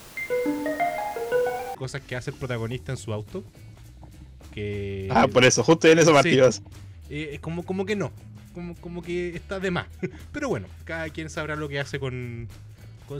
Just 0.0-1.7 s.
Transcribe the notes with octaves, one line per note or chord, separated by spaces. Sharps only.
C7
B4
D4
D#5
F5
G#5
A#4
B4
F#5
G5